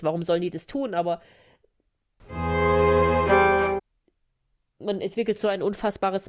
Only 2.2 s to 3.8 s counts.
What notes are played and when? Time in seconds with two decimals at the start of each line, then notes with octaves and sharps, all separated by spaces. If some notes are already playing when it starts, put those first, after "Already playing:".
2.31 E2 G#4 C5
3.26 G3